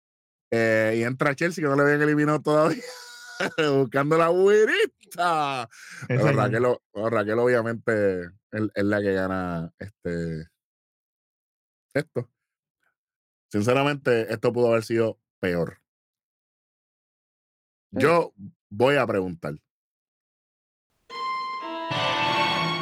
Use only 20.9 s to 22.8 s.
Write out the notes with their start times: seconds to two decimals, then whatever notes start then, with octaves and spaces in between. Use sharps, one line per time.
21.10 C6
21.60 E4 A#5
21.91 E2 D4 C5 F#5
22.24 F4 C#6